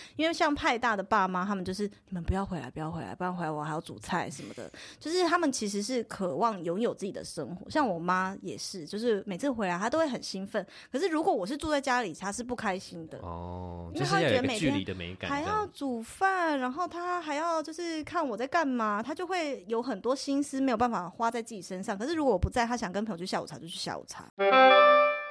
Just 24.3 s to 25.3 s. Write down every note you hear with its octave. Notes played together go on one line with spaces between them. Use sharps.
G3
C4
D5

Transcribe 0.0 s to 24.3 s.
因为像派大的爸妈，他们就是你们不要回来，不要回来，不然回来我还要煮菜什么的。就是他们其实是渴望拥有自己的生活。像我妈也是，就是每次回来她都会很兴奋。可是如果我是住在家里，她是不开心的。哦，因为他就是要有一个会觉得每天还，要煮饭，然后她还要就是看我在干嘛，她就会有很多心思没有办法花在自己身上。可是如果我不在，他想跟朋友去下午茶就去下午茶。